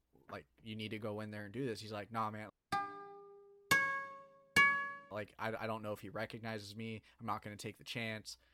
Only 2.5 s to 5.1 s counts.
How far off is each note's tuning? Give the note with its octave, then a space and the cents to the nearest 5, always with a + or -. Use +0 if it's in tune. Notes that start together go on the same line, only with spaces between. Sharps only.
G4 +40
C#5 -15
C#5 +25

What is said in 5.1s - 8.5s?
Like, I, I don't know if he recognizes me. I'm not going to take the chance.